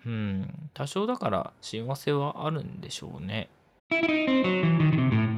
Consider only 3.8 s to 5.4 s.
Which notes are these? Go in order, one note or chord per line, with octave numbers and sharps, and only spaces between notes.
E4
E4
D#4
C4
F#3
E3
D#3
D#3
C3
A2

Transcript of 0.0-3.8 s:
うん。多少だから親和性はあるんでしょうね。